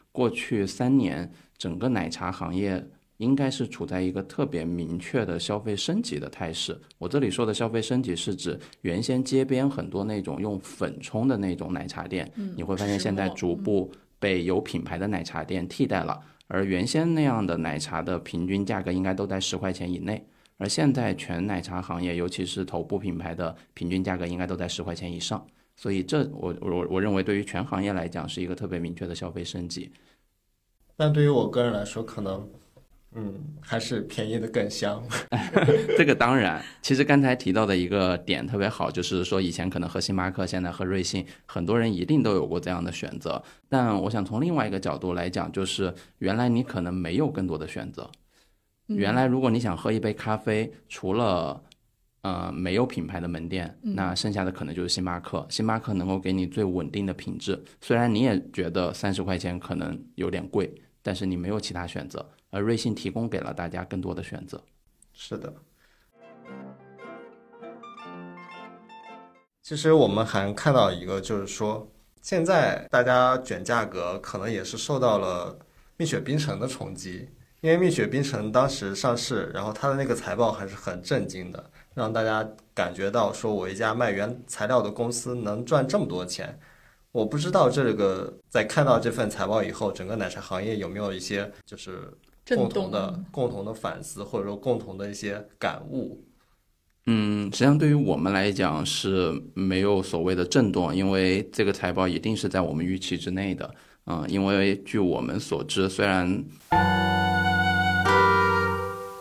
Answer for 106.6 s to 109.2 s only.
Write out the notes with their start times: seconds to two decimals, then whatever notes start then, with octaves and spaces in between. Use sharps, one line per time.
106.72 F#2 E3 F#5 A5
108.05 G4 A#4 B4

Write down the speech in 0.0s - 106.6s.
过去三年整个奶茶行业。应该是处在一个特别明确的消费升级的态势。我这里说的消费升级，是指原先街边很多那种用粉冲的那种奶茶店，你会发现现在逐步被有品牌的奶茶店替代了。而原先那样的奶茶的平均价格应该都在十块钱以内，而现在全奶茶行业，尤其是头部品牌的平均价格应该都在十块钱以上。所以这我我我认为对于全行业来讲是一个特别明确的消费升级。但对于我个人来说，可能。嗯，还是便宜的更香。这个当然，其实刚才提到的一个点特别好，就是说以前可能喝星巴克，现在喝瑞幸，很多人一定都有过这样的选择。但我想从另外一个角度来讲，就是原来你可能没有更多的选择。原来如果你想喝一杯咖啡，除了呃没有品牌的门店，那剩下的可能就是星巴克。星巴克能够给你最稳定的品质，虽然你也觉得三十块钱可能有点贵，但是你没有其他选择。而瑞幸提供给了大家更多的选择。是的。其实我们还看到一个，就是说，现在大家卷价格，可能也是受到了蜜雪冰城的冲击。因为蜜雪冰城当时上市，然后它的那个财报还是很震惊的，让大家感觉到说，我一家卖原材料的公司能赚这么多钱。我不知道这个在看到这份财报以后，整个奶茶行业有没有一些就是。共同的共同的反思，或者说共同的一些感悟。嗯，实际上对于我们来讲是没有所谓的震动，因为这个财报一定是在我们预期之内的。嗯，因为据我们所知，虽然